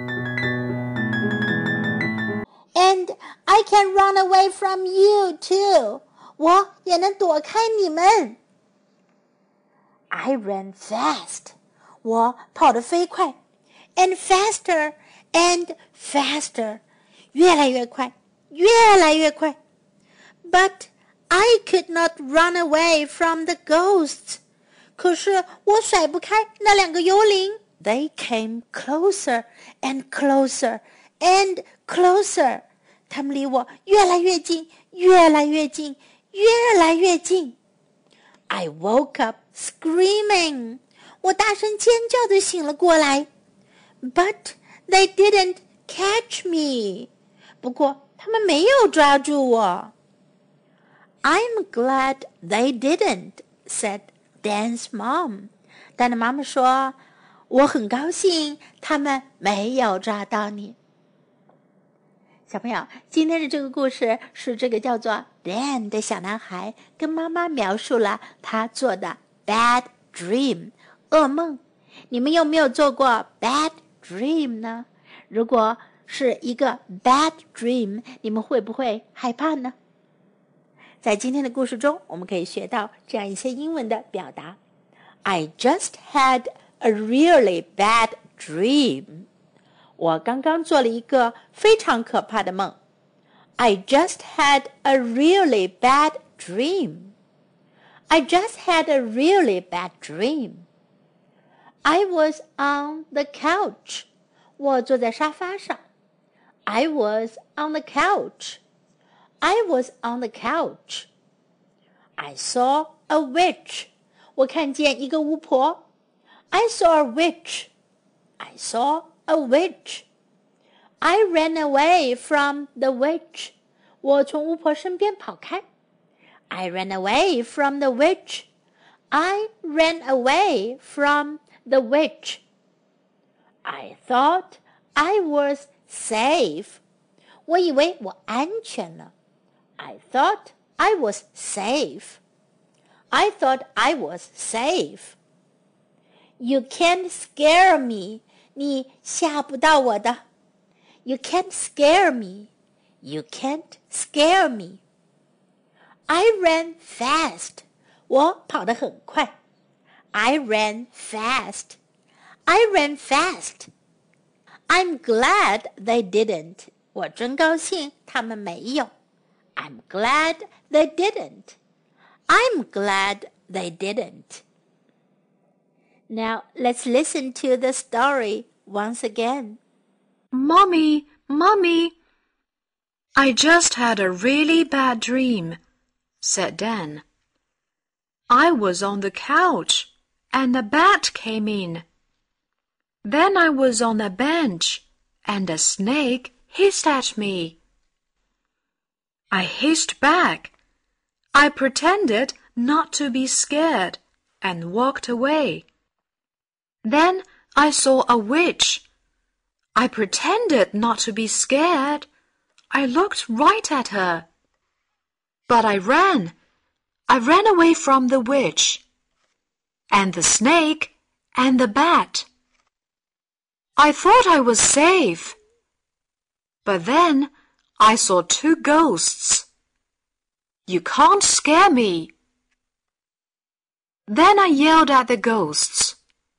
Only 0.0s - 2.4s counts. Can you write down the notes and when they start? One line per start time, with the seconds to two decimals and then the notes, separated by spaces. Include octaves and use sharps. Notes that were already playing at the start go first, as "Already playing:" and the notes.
Already playing: B2 B6
0.08 A6
0.17 B2
0.25 G#6
0.38 B6
0.43 B2 A6
0.69 B2
0.96 A2 A6
1.13 G#6
1.22 G#3
1.31 G#6
1.42 G#6
1.48 E3 A6
1.66 A6
1.75 A2
1.84 A6
2.01 A2 B6
2.18 A6
2.28 G#3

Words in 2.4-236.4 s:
And I can run away from you too. 我也能躲开你们。I ran fast. 我跑得飞快，and faster and faster，越来越快，越来越快。But I could not run away from the ghosts. 可是我甩不开那两个幽灵。They came closer and closer and closer. 他们离我越来越近，越来越近，越来越近。I woke up screaming. 我大声尖叫的醒了过来。But they didn't catch me. 不过他们没有抓住我。I'm glad they didn't," said Dan's mom. 丹的妈妈说：“我很高兴他们没有抓到你。” 小朋友，今天的这个故事是这个叫做 Dan 的小男孩跟妈妈描述了他做的 bad dream 噩梦。你们有没有做过 bad dream 呢？如果是一个 bad dream，你们会不会害怕呢？在今天的故事中，我们可以学到这样一些英文的表达：I just had a really bad dream。我刚刚做了一个非常可怕的梦。I just had a really bad dream. I just had a really bad dream. I was on the couch. 我坐在沙发上。I was on the couch. I was on the couch. I saw a witch. 我看见一个巫婆。I saw a witch. I saw a witch. I ran away from the witch. 我从巫婆身边跑开。I ran away from the witch. I ran away from the witch. I thought I was safe. 我以为我安全了。I thought I was safe. I thought I was safe. You can't scare me. 你吓不到我的。You can't scare me. You can't scare me. I ran fast. 我跑得很快。I ran fast. I ran fast. I'm glad they didn't. 我真高兴他们没有。I'm glad they didn't. I'm glad they didn't. Now let's listen to the story once again. Mommy, Mommy, I just had a really bad dream, said Dan. I was on the couch and a bat came in. Then I was on a bench and a snake hissed at me. I hissed back. I pretended not to be scared and walked away. Then I saw a witch. I pretended not to be scared. I looked right at her. But I ran. I ran away from the witch and the snake and the bat. I thought I was safe. But then I saw two ghosts. You can't scare me. Then I yelled at the ghosts.